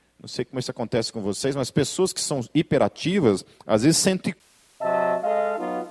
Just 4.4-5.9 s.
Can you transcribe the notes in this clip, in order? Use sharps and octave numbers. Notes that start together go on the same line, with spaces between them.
C3 F#3 D#5 E5 A5
G#3 A4 D#5 F5
F#3 B3 D#4 F4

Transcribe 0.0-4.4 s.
Não sei como isso acontece com vocês, mas pessoas que são hiperativas, às vezes sentem